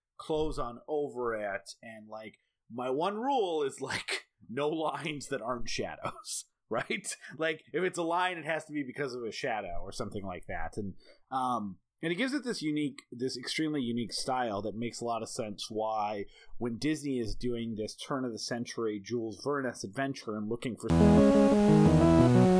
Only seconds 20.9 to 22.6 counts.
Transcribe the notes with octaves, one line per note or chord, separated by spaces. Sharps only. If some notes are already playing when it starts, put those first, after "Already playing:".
Already playing: E2
G#3
C#4
G#3
G#3
D#3
E2
E4
B2
F#3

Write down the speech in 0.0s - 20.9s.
clothes on over it and like my one rule is like no lines that aren't shadows right? Like if it's a line it has to be because of a shadow or something like that. And um and it gives it this unique this extremely unique style that makes a lot of sense why when disney is doing this turn of the century jules verne adventure and looking for